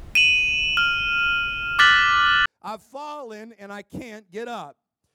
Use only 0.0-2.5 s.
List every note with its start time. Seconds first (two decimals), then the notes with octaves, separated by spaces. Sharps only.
0.15 D#7 E7 F#7
0.77 F6
1.79 D6 F6 F#6 A6 B6 F#7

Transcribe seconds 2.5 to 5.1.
I've fallen and I can't get up.